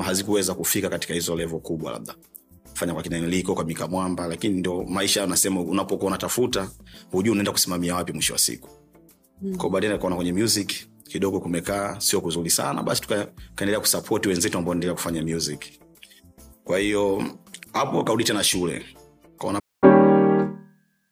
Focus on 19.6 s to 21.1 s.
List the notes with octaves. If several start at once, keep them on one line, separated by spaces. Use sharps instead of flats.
D#3 G3 A#3 C#4 G4